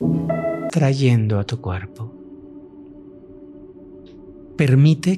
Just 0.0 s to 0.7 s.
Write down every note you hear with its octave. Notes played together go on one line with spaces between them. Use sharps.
E2 C#3 E3
E5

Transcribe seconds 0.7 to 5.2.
trayendo a tu cuerpo. Permite